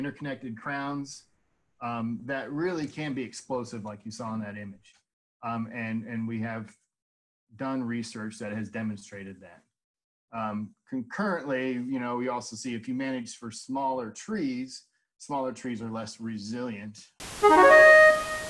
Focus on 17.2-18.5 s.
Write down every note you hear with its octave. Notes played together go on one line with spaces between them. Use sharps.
G#4
D#4
F#4
C#5
D#5